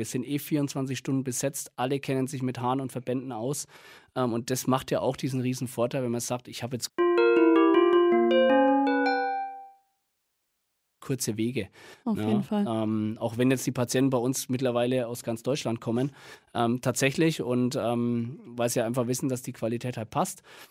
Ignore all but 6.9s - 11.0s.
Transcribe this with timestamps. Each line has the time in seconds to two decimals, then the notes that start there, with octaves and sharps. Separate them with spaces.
6.98 F4
7.18 A#4
7.37 E4
7.56 G4
7.74 F4
7.93 F4
8.12 A#3
8.31 C5
8.50 C#4
8.68 C#4
8.87 B4
9.06 G5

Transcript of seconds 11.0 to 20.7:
kurze Wege. Auf ja, jeden Fall. Ähm, auch wenn jetzt die Patienten bei uns mittlerweile aus ganz Deutschland kommen, ähm, tatsächlich und ähm, weil sie einfach wissen, dass die Qualität halt passt.